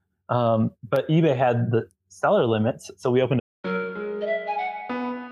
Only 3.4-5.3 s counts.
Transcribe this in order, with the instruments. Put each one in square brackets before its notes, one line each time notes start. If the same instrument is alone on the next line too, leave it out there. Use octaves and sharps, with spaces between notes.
[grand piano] F#3 [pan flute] A#4
[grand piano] G#3
[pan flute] D#5
E5
G#5
F#5
[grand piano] B3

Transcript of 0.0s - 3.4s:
Um, but eBay had the seller limits, so we opened